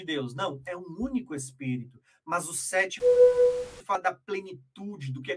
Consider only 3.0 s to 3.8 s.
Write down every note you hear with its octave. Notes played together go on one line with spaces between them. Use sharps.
B4
B4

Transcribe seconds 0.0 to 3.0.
Deus. Não, é um único espírito. Mas o sete